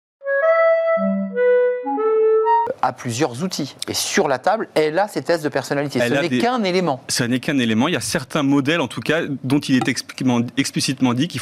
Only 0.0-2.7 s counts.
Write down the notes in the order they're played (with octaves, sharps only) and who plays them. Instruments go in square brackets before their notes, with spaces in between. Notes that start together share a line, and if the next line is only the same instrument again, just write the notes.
[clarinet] C#5
E5
G3
B4
C#4
A4
A#5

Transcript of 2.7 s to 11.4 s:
a plusieurs outils. Et sur la table, elle a ses tests de personnalité. Ce n'est qu'un élément. Ce n'est qu'un élément. Il y a certains modèles, en tout cas, dont il est explicitement dit qu'il ne